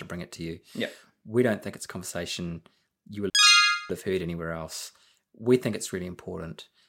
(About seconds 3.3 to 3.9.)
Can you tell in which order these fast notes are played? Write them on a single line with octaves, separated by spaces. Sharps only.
G#6 D#6 F6 C7